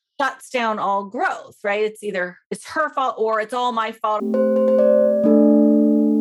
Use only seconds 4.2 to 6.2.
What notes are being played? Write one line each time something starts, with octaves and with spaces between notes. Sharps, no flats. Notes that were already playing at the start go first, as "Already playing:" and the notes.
Already playing: A3 C4 G4
C5
C5
C5
D5
A3 D4 A4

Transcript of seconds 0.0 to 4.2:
shuts down all growth, right? It's either it's her fault or it's all my fault.